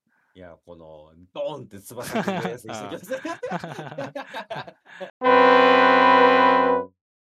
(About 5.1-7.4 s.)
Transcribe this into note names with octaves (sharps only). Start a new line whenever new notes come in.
F#2 C4 B4